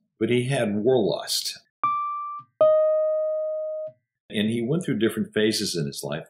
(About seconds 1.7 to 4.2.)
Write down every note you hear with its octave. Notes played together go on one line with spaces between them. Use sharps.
D6
D#5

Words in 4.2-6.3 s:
And he went through different phases in his life.